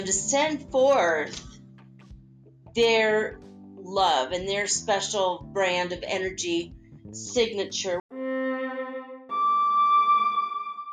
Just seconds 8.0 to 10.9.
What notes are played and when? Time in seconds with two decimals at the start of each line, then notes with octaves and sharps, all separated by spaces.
8.15 C4
9.31 D6